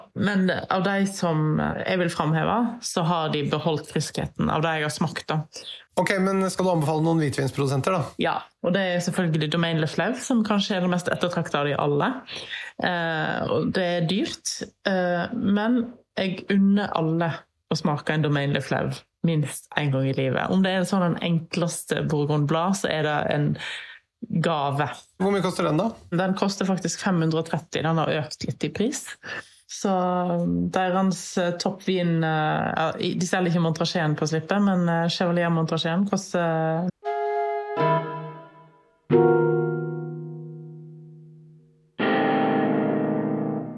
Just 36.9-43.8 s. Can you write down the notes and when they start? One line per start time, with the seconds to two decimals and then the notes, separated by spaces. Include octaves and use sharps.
37.05 G#4 F5
37.77 D#3 G3 E4 A#4
39.10 D#3 B3 F4 F#4 A#4
42.00 B2 D#3 G#3 A3 C4 G4